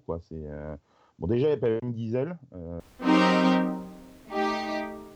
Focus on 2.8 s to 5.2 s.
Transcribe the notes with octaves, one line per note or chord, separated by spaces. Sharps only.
F#3 C4 D#4 G4 A#4
A3 D#4 G4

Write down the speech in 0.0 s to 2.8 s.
quoi. C'est bon, déjà il n'y a pas Vin Diesel,